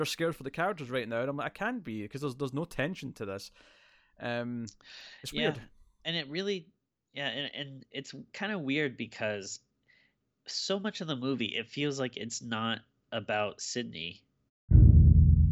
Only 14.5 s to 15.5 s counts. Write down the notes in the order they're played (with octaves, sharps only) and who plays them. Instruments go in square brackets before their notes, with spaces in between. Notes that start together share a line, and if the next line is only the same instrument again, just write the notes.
[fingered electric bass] E1 A1 D2